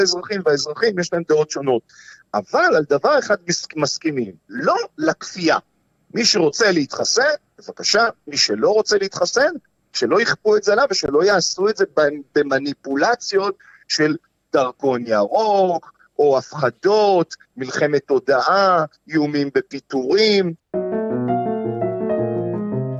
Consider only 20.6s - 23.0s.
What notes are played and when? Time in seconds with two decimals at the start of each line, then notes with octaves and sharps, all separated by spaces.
20.74 F#3 D#5
20.92 A3
21.10 B2
21.28 F#3 F5
21.45 A3
21.64 A#2
21.81 F#3 E5
22.00 A3
22.09 D#5
22.18 A#2
22.36 F3
22.54 G#3
22.72 C3